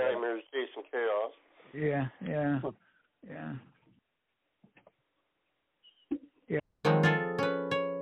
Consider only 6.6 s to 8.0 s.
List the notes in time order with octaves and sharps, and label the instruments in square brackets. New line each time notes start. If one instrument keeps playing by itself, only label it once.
[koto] D#3 F3 F#3 G#3 C4
F4 G#4 A4
C#4 B4
C#5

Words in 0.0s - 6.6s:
nightmares, Jason Chaos. Yeah. Yeah. Yeah. Yeah,